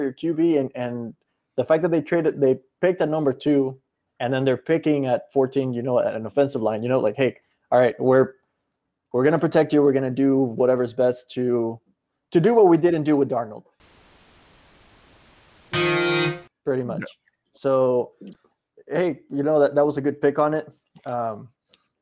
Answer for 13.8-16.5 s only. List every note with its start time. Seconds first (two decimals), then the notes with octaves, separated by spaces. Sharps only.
15.74 D#3 F3